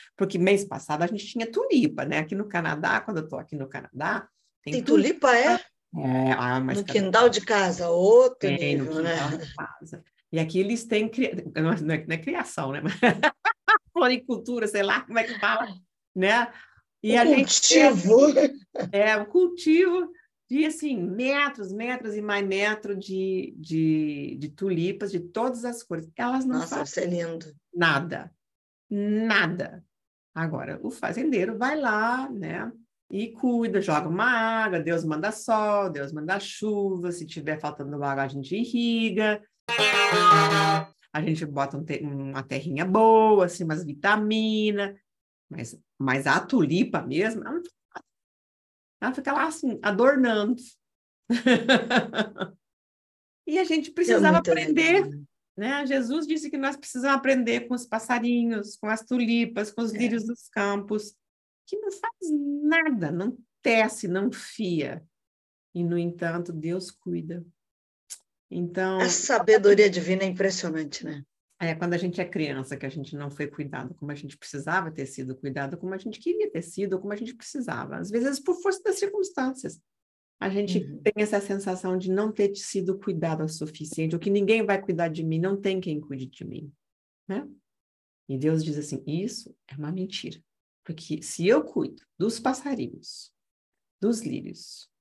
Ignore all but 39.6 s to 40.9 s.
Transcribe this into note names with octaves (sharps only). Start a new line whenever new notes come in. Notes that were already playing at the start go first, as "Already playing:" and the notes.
A#3
G#3 C4
G3 A#3
F3 G#3
D#3 G3
D#3 G3